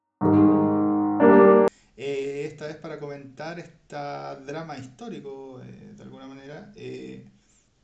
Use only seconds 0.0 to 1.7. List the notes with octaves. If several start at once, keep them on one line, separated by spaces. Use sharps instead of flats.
G#2 D#3 G#3
G3 A#3 D4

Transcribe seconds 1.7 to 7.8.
Eh, esta vez para comentar este drama histórico, eh, de alguna manera, eh,